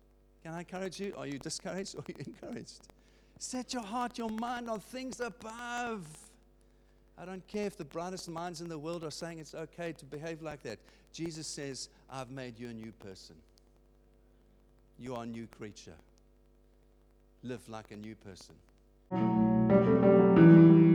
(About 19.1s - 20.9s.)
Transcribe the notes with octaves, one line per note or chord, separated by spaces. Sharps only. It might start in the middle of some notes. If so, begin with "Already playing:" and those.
Already playing: B2 F#3 E4
A3
C2
B2
F#3 G3
A3 C4
F#3 G3
F#3
E3 D#4
G3
G3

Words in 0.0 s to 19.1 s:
Can I encourage you? Are you discouraged or are you encouraged? Set your heart, your mind on things above. I don't care if the brightest minds in the world are saying it's okay to behave like that. Jesus says, I've made you a new person. You are a new creature. Live like a new person.